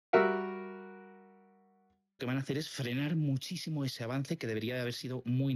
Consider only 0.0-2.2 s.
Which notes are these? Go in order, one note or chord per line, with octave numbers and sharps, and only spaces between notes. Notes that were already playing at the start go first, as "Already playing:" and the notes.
G3 F#4 A#4 E5 F#5